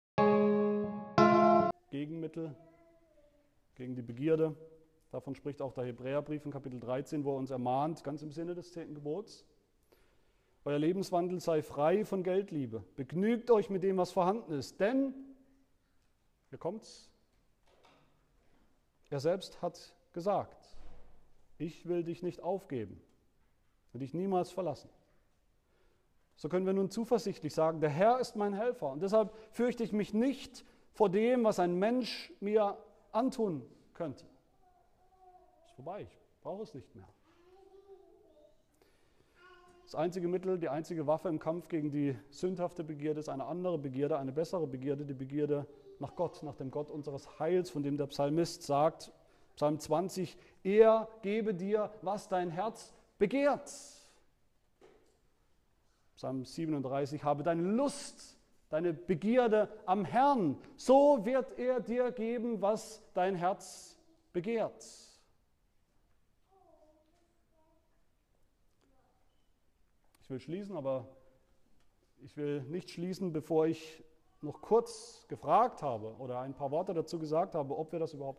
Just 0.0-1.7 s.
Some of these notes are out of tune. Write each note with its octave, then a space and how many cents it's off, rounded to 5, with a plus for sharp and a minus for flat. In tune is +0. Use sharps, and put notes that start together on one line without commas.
G#3 +0 C#5 +0
G#3 +40 F4 +0 E5 +25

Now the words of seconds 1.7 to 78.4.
Gegenmittel gegen die Begierde, Davon spricht auch der Hebräerbrief in Kapitel 13, wo er uns ermahnt, ganz im Sinne des zehnten Gebots. Euer Lebenswandel sei frei von Geldliebe. Begnügt euch mit dem, was vorhanden ist. Denn, hier kommt's, er selbst hat gesagt, ich will dich nicht aufgeben und dich niemals verlassen. So können wir nun zuversichtlich sagen, der Herr ist mein Helfer und deshalb fürchte ich mich nicht vor dem, was ein Mensch mir antun könnte vorbei, ich brauche es nicht mehr. Das einzige Mittel, die einzige Waffe im Kampf gegen die sündhafte Begierde ist eine andere Begierde, eine bessere Begierde, die Begierde nach Gott, nach dem Gott unseres Heils, von dem der Psalmist sagt, Psalm 20, er gebe dir, was dein Herz begehrt. Psalm 37, habe deine Lust, deine Begierde am Herrn, so wird er dir geben, was dein Herz begehrt. Ich will schließen, aber ich will nicht schließen, bevor ich noch kurz gefragt habe oder ein paar Worte dazu gesagt habe, ob wir das überhaupt